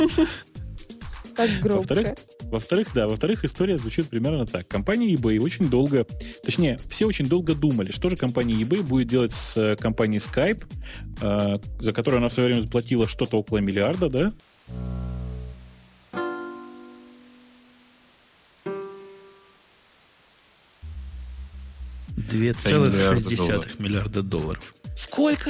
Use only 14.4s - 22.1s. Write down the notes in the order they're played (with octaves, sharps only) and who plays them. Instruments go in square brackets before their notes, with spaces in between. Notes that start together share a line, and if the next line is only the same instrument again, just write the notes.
[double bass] B1
[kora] B3 D4 F4
[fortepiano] G3
[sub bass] D#2
C2
B1
C2
C2
B1